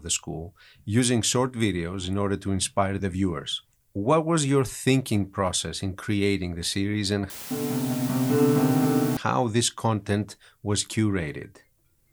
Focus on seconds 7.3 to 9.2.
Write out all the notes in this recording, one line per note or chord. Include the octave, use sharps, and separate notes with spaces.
B2 D3
C3
B2
C3
B2 D3
C3 D#3
B2 D3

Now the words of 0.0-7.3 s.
the school, using short videos in order to inspire the viewers. What was your thinking process in creating the series and